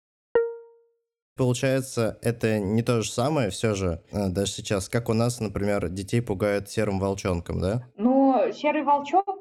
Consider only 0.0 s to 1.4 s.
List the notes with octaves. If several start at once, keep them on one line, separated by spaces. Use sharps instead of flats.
A#4